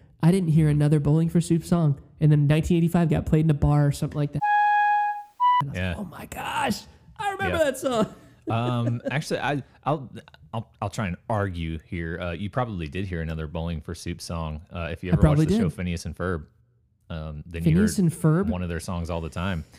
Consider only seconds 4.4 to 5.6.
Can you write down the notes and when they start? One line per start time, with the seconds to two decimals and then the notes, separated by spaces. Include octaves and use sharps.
4.41 G#5
5.40 B5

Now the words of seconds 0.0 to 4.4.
I didn't hear another Bowling for Soup song. And then 1985 got played in a bar or something like that.